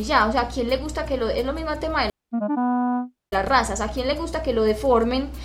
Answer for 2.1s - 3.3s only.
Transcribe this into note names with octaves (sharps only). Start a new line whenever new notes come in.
A#3
G#3
D4
B3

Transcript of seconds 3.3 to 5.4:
las razas, ¿a quién le gusta que lo deformen